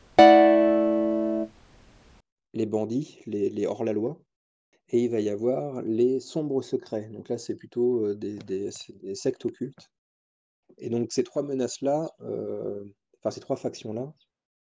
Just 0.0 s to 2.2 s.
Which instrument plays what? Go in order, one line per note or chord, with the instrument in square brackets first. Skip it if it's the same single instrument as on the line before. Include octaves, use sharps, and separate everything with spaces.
[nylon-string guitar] A3 E4 D5 F#5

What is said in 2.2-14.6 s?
les bandits, les, hors-la-loi, et il va y avoir les sombres secrets. Donc là, c'est plutôt des sectes occultes et donc ces trois menaces-là, euh, enfin ces trois factions-là,